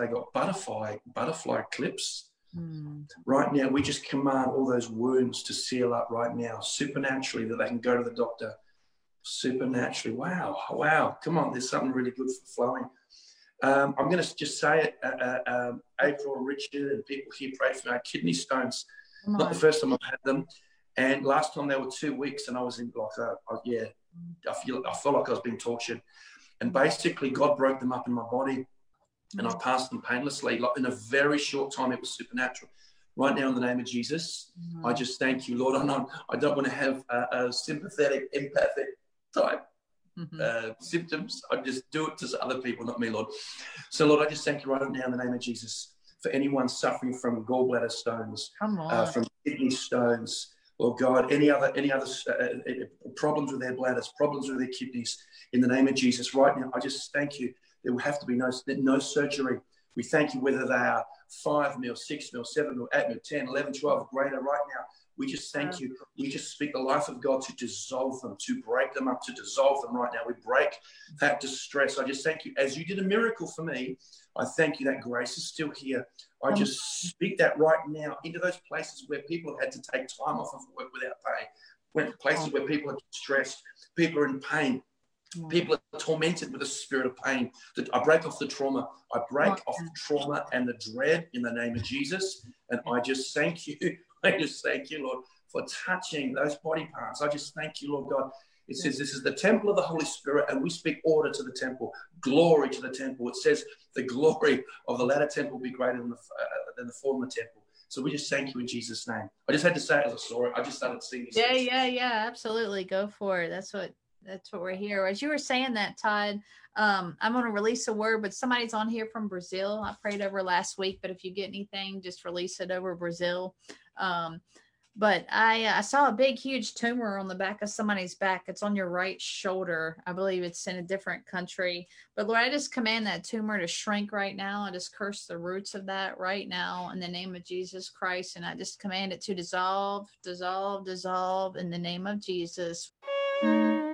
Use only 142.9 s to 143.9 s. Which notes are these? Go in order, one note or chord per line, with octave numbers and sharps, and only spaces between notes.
C#5
A3 D#4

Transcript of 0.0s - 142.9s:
They got butterfly butterfly clips. Mm. Right now, we just command all those wounds to seal up right now, supernaturally, that they can go to the doctor. Supernaturally, wow, wow! Come on, there's something really good for flowing. Um, I'm going to just say it, uh, uh, um, April, Richard, and people here pray for my kidney stones. Not the first time I've had them, and last time they were two weeks, and I was in like, a, yeah, I feel I felt like I was being tortured. And basically, God broke them up in my body. and I passed them painlessly. Like in a very short time, it was supernatural. Right now, in the name of Jesus, mm-hmm. I just thank you, Lord. I, I don't want to have a, a sympathetic, empathic type mm-hmm. uh, symptoms. I just do it to other people, not me, Lord. So, Lord, I just thank you right now in the name of Jesus for anyone suffering from gallbladder stones, uh, from kidney stones, or God, any other any other uh, uh, problems with their bladders, problems with their kidneys. In the name of Jesus, right now, I just thank you. There will have to be no no surgery. We thank you whether they are five mil, six mil, seven mil, eight mil, 10, 11, 12, greater right now. We just thank you. We just speak the life of God to dissolve them, to break them up, to dissolve them right now. We break that distress. I just thank you. As you did a miracle for me, I thank you that grace is still here. I just speak that right now into those places where people have had to take time off of work without pay, places where people are stressed, people are in pain. People are tormented with a spirit of pain. I break off the trauma. I break off the trauma and the dread in the name of Jesus. And I just thank you I just thank you, Lord, for touching those body parts. I just thank you, Lord God. It says this is the temple of the Holy Spirit, and we speak order to the temple, glory to the temple. It says the glory of the latter temple will be greater than the, uh, than the former temple. So we just thank you in Jesus' name. I just had to say it as I saw it. I just started seeing this. Yeah, yeah, yeah. Absolutely. Go for it. That's what that's what we're here. As you were saying that, Todd, um, I'm going to release a word, but somebody's on here from Brazil. I prayed over last week, but if you get anything, just release it over Brazil. Um, but I uh, I saw a big huge tumor on the back of somebody's back. It's on your right shoulder. I believe it's in a different country. But Lord, I just command that tumor to shrink right now. I just curse the roots of that right now in the name of Jesus Christ and I just command it to dissolve, dissolve, dissolve in the name of Jesus.